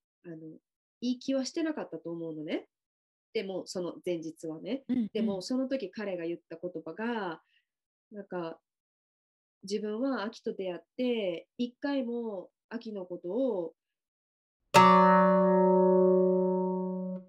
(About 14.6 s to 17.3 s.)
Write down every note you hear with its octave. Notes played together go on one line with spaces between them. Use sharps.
F#3 D5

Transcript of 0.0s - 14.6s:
あのいい気はしてなかったと思うのね。でもその前日はね、うんうん、でもその時彼が言った言葉がなんか自分は秋と出会って一回も秋のことを